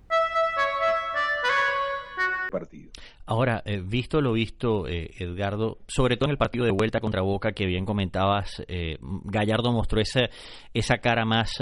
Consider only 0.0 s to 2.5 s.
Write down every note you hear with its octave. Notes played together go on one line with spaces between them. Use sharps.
E5
E5
C#5
E5
D5
B4
C#5
F#4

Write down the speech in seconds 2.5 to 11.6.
partido. Ahora, eh, visto lo visto, eh, Edgardo, sobre todo en el partido de vuelta contra Boca que bien comentabas, eh, Gallardo mostró esa, esa cara más